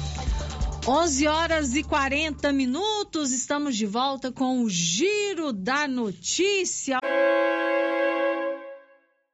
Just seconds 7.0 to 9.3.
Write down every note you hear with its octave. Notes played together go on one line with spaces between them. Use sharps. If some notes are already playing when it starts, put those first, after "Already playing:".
C#4 E4 C5 C#5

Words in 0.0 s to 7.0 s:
11 horas e 40 minutos, estamos de volta com o Giro da Notícia.